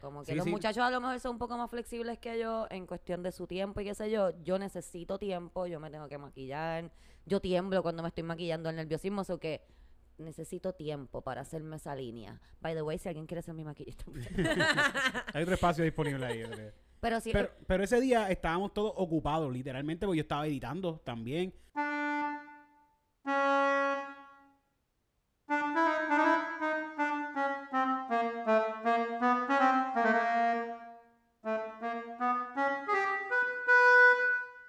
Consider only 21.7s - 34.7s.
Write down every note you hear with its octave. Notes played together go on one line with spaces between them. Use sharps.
D4
C#4
D4
E4
D#4
D4
D#4
E4
D#4
D4
C#4
C4
A#3
A3
A#3
B3
C#4
C4
A#3
A3
A#3
A3
A#3
B3
C#4
G#4
G4
B4
B4